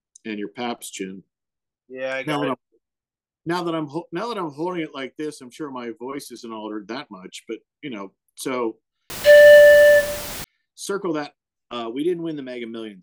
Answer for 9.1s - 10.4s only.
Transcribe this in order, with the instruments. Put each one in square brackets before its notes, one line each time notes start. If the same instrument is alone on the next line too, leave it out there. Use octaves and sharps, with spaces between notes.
[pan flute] D5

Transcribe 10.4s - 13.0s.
circle that. Uh, we didn't win the Mega Million.